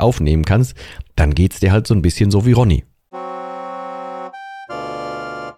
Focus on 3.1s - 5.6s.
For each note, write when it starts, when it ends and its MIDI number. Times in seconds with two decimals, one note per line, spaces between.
3.13 4.27 54
3.13 4.27 60
3.13 4.27 66
4.33 4.64 79
4.69 5.49 38
4.69 5.49 47
4.69 5.49 65
4.69 5.49 74
4.69 5.49 84
4.69 5.49 89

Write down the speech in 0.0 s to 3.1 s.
aufnehmen kannst, dann geht's dir halt so ein bisschen so wie Ronny.